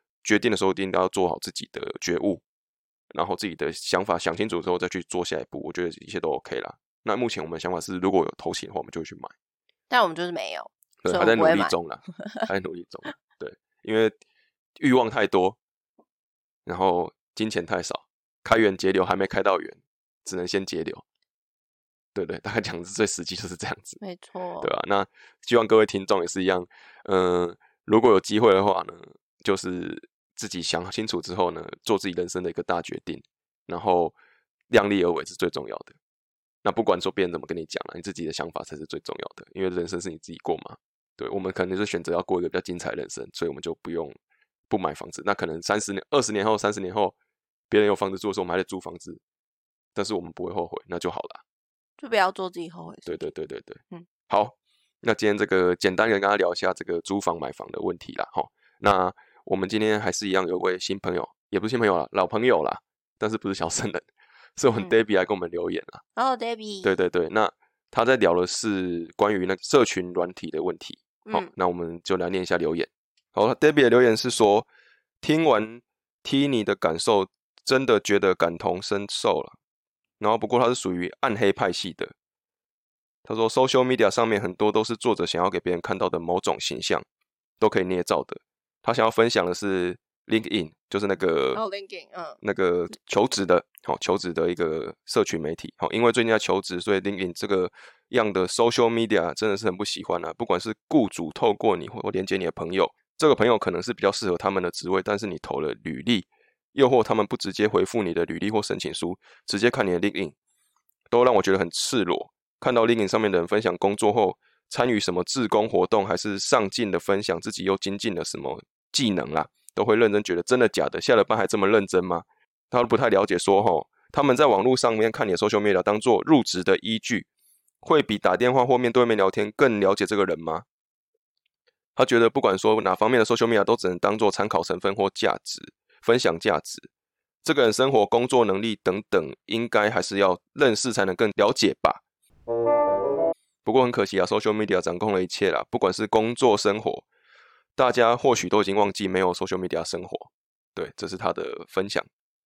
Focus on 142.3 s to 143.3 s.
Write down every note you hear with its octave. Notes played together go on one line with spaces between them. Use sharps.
A#2
D4
G2
C#3
E3